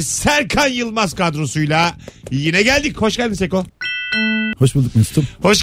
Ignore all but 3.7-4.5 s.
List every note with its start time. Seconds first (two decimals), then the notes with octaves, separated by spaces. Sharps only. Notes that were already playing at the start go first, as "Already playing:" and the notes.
3.81 F#6 B6 E7 G7
4.12 A3 F#6 B6 E7 G7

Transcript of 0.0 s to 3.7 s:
Serkan Yılmaz kadrosuyla yine geldik. Hoş geldin Seko.